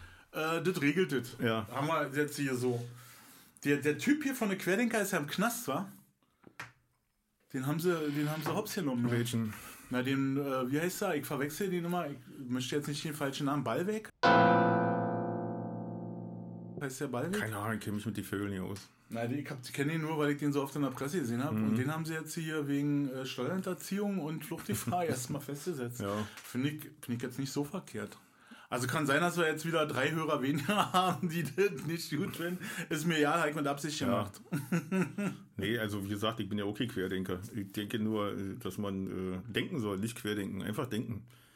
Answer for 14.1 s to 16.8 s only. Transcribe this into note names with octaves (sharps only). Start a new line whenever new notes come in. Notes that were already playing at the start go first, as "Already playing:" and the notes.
A#1 A2 C4 F4 B4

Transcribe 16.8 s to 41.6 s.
Heißt der Ballweg? Keine Ahnung, ich kenne mich mit den Vögeln nicht aus. Nein, ich hab- kenne ihn nur, weil ich den so oft in der Presse gesehen habe. Mhm. Und den haben sie jetzt hier wegen äh, Steuerhinterziehung und Fluchtgefahr erstmal festgesetzt. Ja. Finde ich, finde ich jetzt nicht so verkehrt. Also kann sein, dass wir jetzt wieder drei Hörer weniger haben, die das nicht gut finden. Ist mir ja, ich mit Absicht gemacht. Nee, also wie gesagt, ich bin ja okay Querdenker. Ich denke nur, äh, dass man äh, denken soll, nicht querdenken, einfach denken.